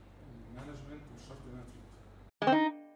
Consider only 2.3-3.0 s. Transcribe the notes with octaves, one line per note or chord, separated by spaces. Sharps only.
G#3
C4
D#4